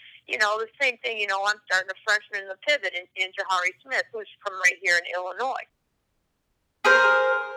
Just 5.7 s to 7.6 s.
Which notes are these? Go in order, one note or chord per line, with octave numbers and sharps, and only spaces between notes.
G#4 A#4 C5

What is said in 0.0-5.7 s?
you know, the same thing, you know, I'm starting a freshman in the pivot in, in Jahari Smith, who's from right here in Illinois.